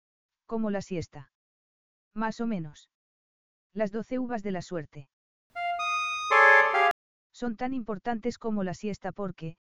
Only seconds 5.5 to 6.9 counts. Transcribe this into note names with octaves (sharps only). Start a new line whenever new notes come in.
F5
D#6
G#4 A4 C#5 D5 C6
G4 G#4 F5